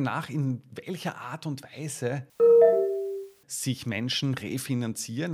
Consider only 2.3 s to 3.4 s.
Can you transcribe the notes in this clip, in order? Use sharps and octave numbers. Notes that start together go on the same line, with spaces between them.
A#4
A#4
E5
G4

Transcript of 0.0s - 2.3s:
nach, in welcher Art und Weise